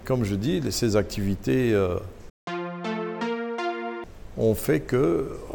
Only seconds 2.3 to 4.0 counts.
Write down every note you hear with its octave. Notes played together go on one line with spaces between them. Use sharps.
F3 F4
A3 A4
A#3 A#4
F4 F5